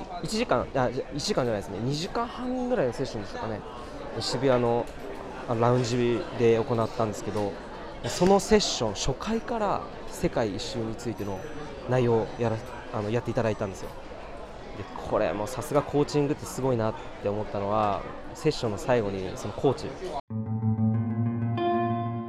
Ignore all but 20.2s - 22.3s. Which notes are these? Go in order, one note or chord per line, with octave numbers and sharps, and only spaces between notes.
A2
A2
A2
A2
A#2
A#2
A#2
A#2
A#2 F4
A#2
A#2
A#2